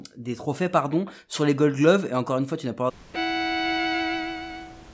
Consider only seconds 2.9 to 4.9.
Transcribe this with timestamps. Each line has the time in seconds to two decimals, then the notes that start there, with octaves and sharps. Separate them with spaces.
3.14 E4 F#5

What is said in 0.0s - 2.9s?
des trophées pardon sur les Gold Gloves et encore une fois tu n'as pas le